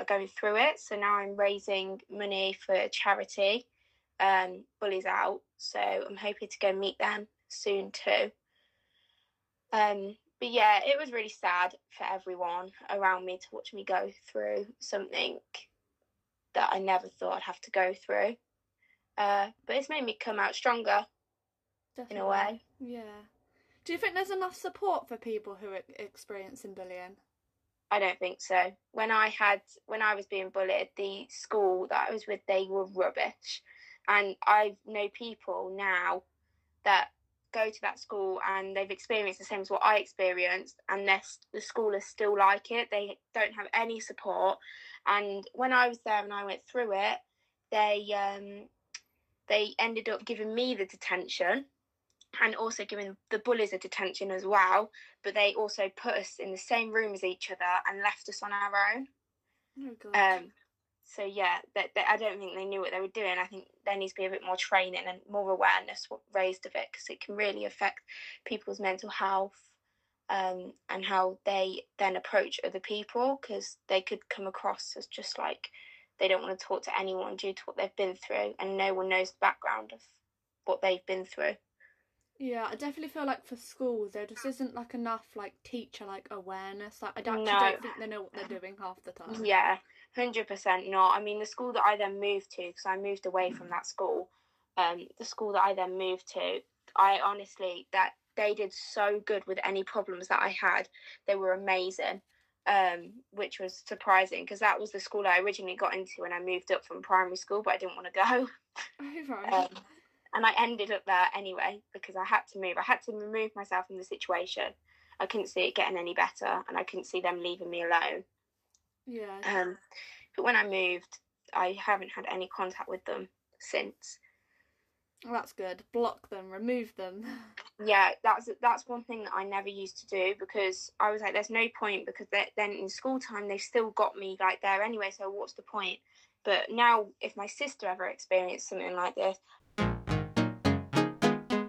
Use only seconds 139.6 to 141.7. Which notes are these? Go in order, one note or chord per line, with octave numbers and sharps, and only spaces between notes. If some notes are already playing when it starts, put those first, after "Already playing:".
A#1 A#2 F3 G#3
A#1 G#2 D#3
A#2 F#3 A#3 D#4
F#2 C#3 G#3 C#4 G#4
C#3 F3 A#3 D#4 G#4
D#3 G#3 B3 F4 G#4
G#3 B3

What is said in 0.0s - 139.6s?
going through it. So now i'm raising money for charity um, bullies out. So i'm hoping to go meet them soon too. Um, but yeah it was really sad for everyone around me to watch me go through something that i never thought i'd have to go through uh, but it's made me come out stronger Definitely. in a way. Yeah. Do you think there's enough support for people who are experiencing bullying? I don't think so. When I had when I was being bullied, the school that I was with, they were rubbish. And I know people now that go to that school and they've experienced the same as what I experienced, and the school is still like it. They don't have any support. And when I was there and I went through it, they um, they ended up giving me the detention and also giving the bullies a detention as well. But they also put us in the same room as each other and left us on our own. Oh. Um, so yeah, that, that I don't think they knew what they were doing. I think there needs to be a bit more training and more awareness raised of it because it can really affect people's mental health um, and how they then approach other people because they could come across as just like they don't want to talk to anyone due to what they've been through, and no one knows the background of what they've been through. Yeah, I definitely feel like for schools there just isn't like enough like teacher like awareness. Like I don't, No. don't think they know what they're doing half the time. Yeah, hundred percent not. I mean, the school that I then moved to, because I moved away from that school, um, the school that I then moved to, I honestly that they did so good with any problems that I had. They were amazing, um, which was surprising because that was the school I originally got into when I moved up from primary school, but I didn't want to go. Oh, right. Um, and I ended up there anyway because I had to move. I had to remove myself from the situation. I couldn't see it getting any better, and I couldn't see them leaving me alone. yeah. Um, but when I moved, I haven't had any contact with them since. Well, that's good. Block them, remove them. Yeah, that's that's one thing that I never used to do because I was like, "There's no point," because then in school time they've still got me like there anyway. So what's the point? But now, if my sister ever experienced something like this,